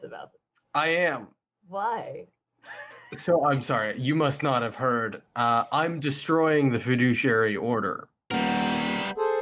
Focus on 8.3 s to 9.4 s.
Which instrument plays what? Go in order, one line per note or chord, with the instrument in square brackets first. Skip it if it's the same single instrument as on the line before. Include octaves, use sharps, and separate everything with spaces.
[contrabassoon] D#1 [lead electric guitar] G3 A#4 [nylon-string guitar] B3
[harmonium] G#4 A4 C5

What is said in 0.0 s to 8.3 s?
about this. I am. Why? So I'm sorry, you must not have heard. Uh, I'm destroying the fiduciary order.